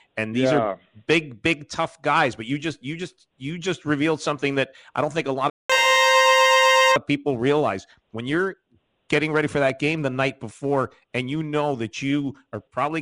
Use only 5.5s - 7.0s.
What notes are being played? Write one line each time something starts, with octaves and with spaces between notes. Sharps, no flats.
C5 A#5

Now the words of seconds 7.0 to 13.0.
of people realize. When you're getting ready for that game the night before, and you know that you are probably